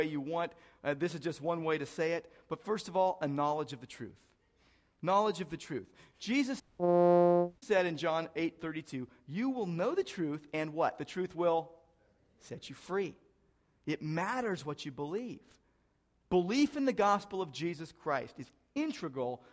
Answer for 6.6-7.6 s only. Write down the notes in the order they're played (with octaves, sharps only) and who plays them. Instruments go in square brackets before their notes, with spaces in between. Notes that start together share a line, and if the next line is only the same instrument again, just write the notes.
[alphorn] F3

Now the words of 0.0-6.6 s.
you want. Uh, this is just one way to say it. But first of all, a knowledge of the truth. Knowledge of the truth. Jesus